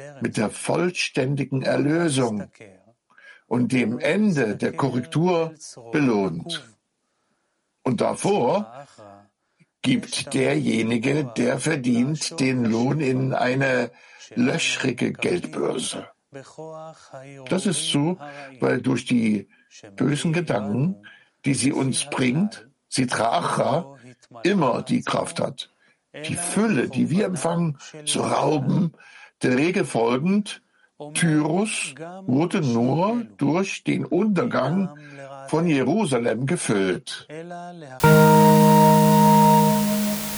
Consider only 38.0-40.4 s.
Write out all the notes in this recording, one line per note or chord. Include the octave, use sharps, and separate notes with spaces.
D#3 G#3 A#4 A#5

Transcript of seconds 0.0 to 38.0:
mit der vollständigen Erlösung und dem Ende der Korrektur belohnt. Und davor gibt derjenige, der verdient, den Lohn in eine löchrige Geldbörse. Das ist so, weil durch die bösen Gedanken, die sie uns bringt, Sitracha immer die Kraft hat, die Fülle, die wir empfangen, zu rauben, der Regel folgend, Tyrus wurde nur durch den Untergang von Jerusalem gefüllt.